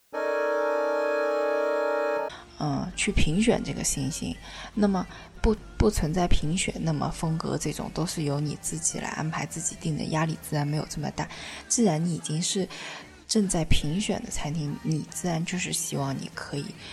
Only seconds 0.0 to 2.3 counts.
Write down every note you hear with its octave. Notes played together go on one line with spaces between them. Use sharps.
C#4 D#4 A4 A#4 D5 G#5